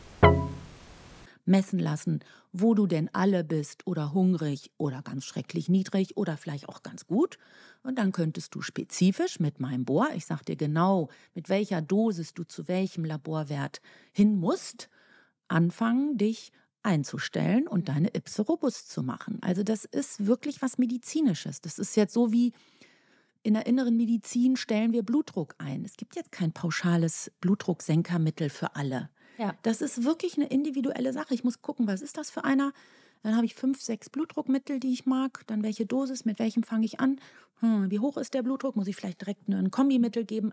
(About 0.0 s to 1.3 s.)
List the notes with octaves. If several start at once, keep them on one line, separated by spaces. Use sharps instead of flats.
F2 C#3 E5 B5